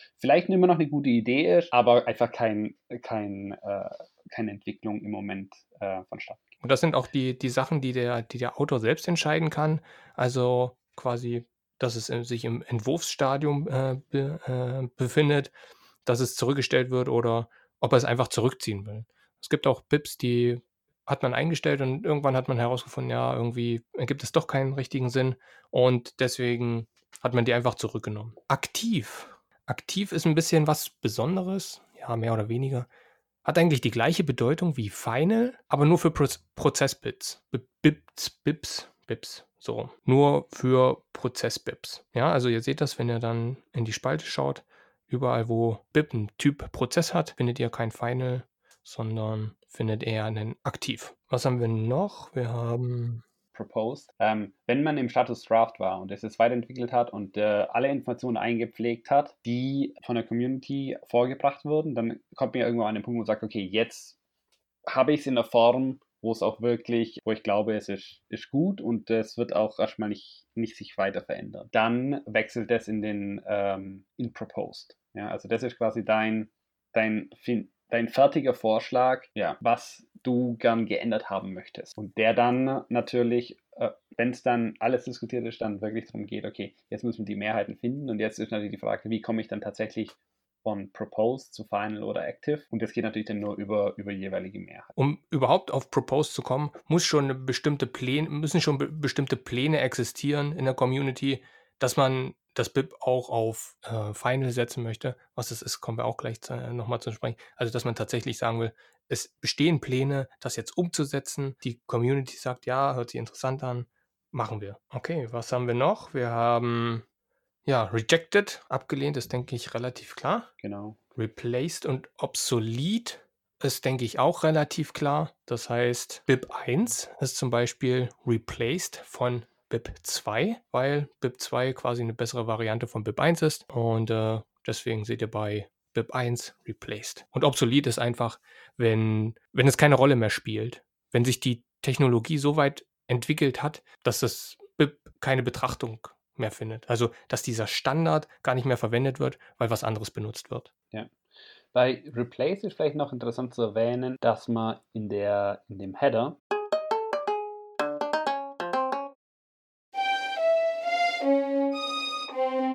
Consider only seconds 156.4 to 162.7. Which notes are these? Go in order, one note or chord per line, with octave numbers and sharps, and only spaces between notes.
G#4
D#5
A4
D5
G#4
D3
D4
D#4
C#4
F3
C4
C#4
G5
E5
F5
C#4
D#6
C4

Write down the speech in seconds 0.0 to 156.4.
vielleicht immer noch eine gute Idee ist, aber einfach kein, kein, äh, keine Entwicklung im Moment äh, vonstatten. Und das sind auch die, die Sachen, die der, die der Autor selbst entscheiden kann. Also quasi, dass es sich im Entwurfsstadium äh, be, äh, befindet, dass es zurückgestellt wird oder ob er es einfach zurückziehen will. Es gibt auch Pips, die hat man eingestellt und irgendwann hat man herausgefunden, ja, irgendwie ergibt es doch keinen richtigen Sinn und deswegen hat man die einfach zurückgenommen. Aktiv. Aktiv ist ein bisschen was Besonderes, ja, mehr oder weniger. Hat eigentlich die gleiche Bedeutung wie Final, aber nur für Pro Prozessbits. Bips, Bips, Bips, so. Nur für Prozessbips. Ja, also ihr seht das, wenn ihr dann in die Spalte schaut. Überall, wo BIP ein Typ Prozess hat, findet ihr kein Final, sondern findet eher einen aktiv. Was haben wir noch? Wir haben proposed. Ähm, wenn man im Status Draft war und es jetzt weiterentwickelt hat und äh, alle Informationen eingepflegt hat, die von der Community vorgebracht wurden, dann kommt man ja irgendwann an den Punkt, man sagt, okay, jetzt habe ich es in der Form, wo es auch wirklich, wo ich glaube, es ist, ist gut und es wird auch erstmal nicht, nicht sich weiter verändern. Dann wechselt es in den ähm, in Proposed. Ja, also das ist quasi dein, dein dein fertiger Vorschlag, ja, was du gern geändert haben möchtest. Und der dann natürlich, äh, wenn es dann alles diskutiert ist, dann wirklich darum geht, okay, jetzt müssen wir die Mehrheiten finden und jetzt ist natürlich die Frage, wie komme ich dann tatsächlich von Proposed zu Final oder Active. Und das geht natürlich dann nur über, über jeweilige Mehrheit. Um überhaupt auf Proposed zu kommen, muss schon bestimmte Pläne, müssen schon be bestimmte Pläne existieren in der Community, dass man das BIP auch auf äh, Final setzen möchte. Was das ist, kommen wir auch gleich äh, nochmal zu sprechen. Also, dass man tatsächlich sagen will, es bestehen Pläne, das jetzt umzusetzen. Die Community sagt, ja, hört sich interessant an, machen wir. Okay, was haben wir noch? Wir haben, ja, rejected, abgelehnt, ist, denke ich, relativ klar. Genau. Replaced und obsolete ist, denke ich, auch relativ klar. Das heißt, BIP 1 ist zum Beispiel replaced von BIP 2, weil BIP 2 quasi eine bessere Variante von BIP 1 ist. Und äh, deswegen seht ihr bei BIP 1 replaced. Und obsolet ist einfach, wenn, wenn es keine Rolle mehr spielt, wenn sich die Technologie so weit entwickelt hat, dass das BIP keine Betrachtung mehr findet. Also, dass dieser Standard gar nicht mehr verwendet wird, weil was anderes benutzt wird. Ja. Bei Replace ist vielleicht noch interessant zu erwähnen, dass man in, der, in dem Header